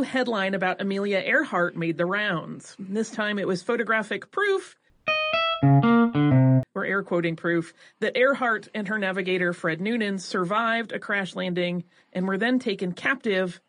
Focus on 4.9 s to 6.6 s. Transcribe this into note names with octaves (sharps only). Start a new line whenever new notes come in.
D#5
E5
C#3
A#3
D3
C3